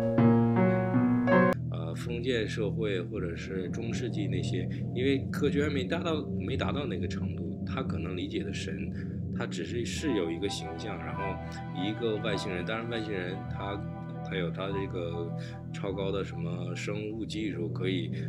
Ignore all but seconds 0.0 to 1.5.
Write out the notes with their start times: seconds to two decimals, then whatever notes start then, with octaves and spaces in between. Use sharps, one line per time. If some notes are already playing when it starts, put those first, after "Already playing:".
Already playing: A#2 C#5
0.18 A#2
0.56 F#3
0.94 B2
1.27 C#5
1.31 F#3 C5